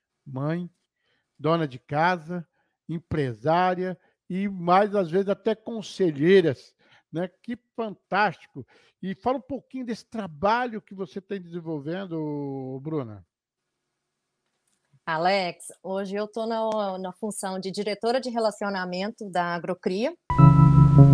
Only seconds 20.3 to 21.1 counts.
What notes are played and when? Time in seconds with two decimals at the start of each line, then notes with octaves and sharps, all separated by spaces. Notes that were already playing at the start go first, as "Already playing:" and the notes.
Already playing: C#2 B5
20.38 C#3 E3 E6
20.68 C#2
20.98 C#3